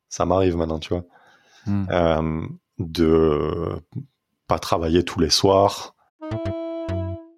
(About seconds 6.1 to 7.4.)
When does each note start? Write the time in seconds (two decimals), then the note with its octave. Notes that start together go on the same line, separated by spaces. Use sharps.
6.21 D#4
6.31 A2 E4
6.45 G2
6.89 F#2